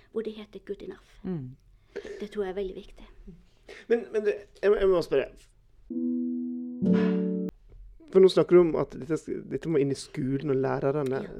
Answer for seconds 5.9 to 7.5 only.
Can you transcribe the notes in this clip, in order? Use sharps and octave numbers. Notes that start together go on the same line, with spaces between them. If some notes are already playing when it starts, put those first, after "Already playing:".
Already playing: B3 E4
F#3 A3 D4 A4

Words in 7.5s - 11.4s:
For nå snakker du om at dette, dette må inn i skolen og lærerne.